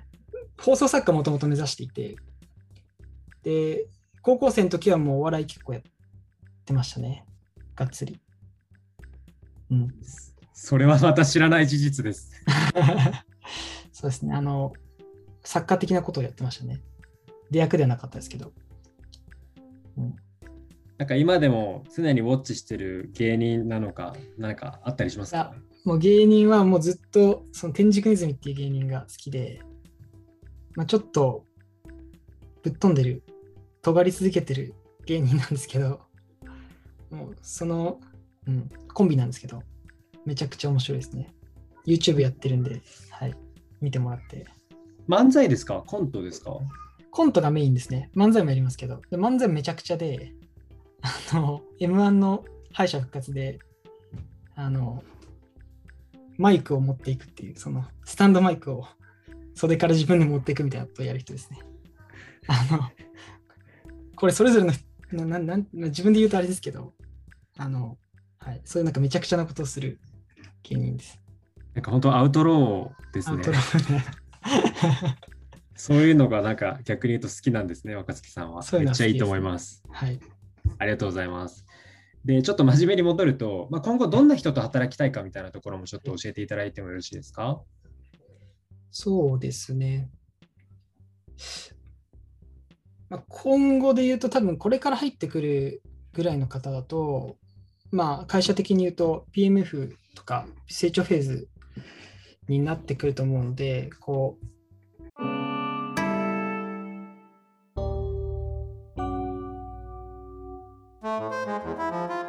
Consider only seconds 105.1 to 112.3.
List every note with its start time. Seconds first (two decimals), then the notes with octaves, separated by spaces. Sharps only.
105.19 C#3 G#3 B3 D4
105.97 G3 E4 A4
107.76 G#1 D2 A2 G4 D5
108.96 A#1 G2 C#4 F#4 F#5 D6
111.03 A3
111.18 A2
111.31 C5
111.46 G#3
111.63 E2
111.78 E4
111.90 F3
112.09 F4